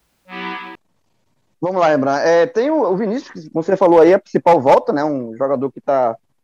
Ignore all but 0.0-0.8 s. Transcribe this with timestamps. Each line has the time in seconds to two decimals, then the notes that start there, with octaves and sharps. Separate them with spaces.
0.27 F#3 B3 E4 G4